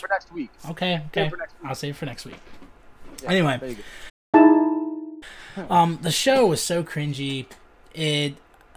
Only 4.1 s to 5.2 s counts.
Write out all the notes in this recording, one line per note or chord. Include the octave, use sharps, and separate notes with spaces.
D#4 E4 G#4 A5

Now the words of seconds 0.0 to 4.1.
it for next week. okay, Save okay. for next week. I'll save it for next week. Yeah, Anyway.